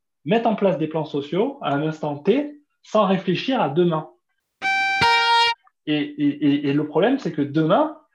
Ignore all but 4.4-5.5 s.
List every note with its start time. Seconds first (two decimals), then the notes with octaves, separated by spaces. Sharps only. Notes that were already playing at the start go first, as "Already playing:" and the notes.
4.62 G5
5.02 A#4 A#5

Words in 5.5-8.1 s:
Et, et le problème, c'est que demain,